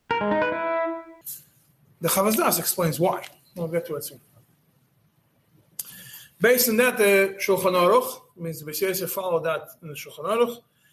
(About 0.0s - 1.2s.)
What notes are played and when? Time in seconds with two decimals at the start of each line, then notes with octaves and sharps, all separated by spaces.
0.11 A#4
0.21 G#3
0.31 D#4
0.42 B4
0.52 E4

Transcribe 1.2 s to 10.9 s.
The Chavas Das explains why. We'll get to it soon. Based on that, the Shulchan Aruch means the Beis followed that in the Shulchan Aruch,